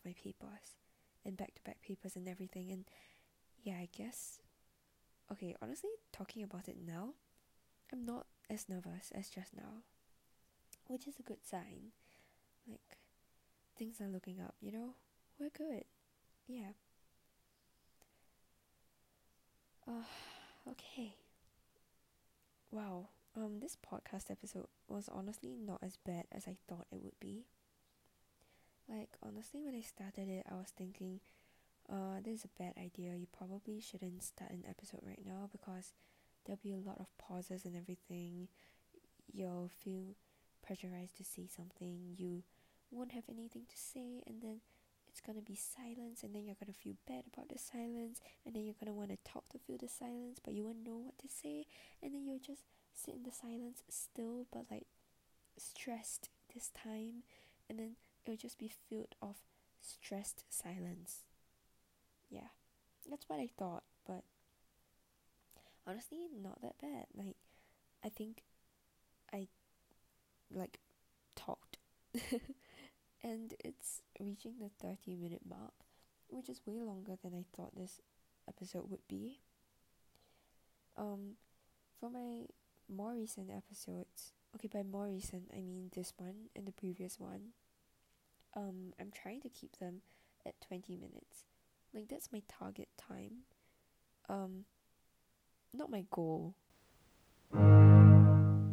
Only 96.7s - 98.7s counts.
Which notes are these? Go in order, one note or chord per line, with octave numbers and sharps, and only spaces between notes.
G#2 D#3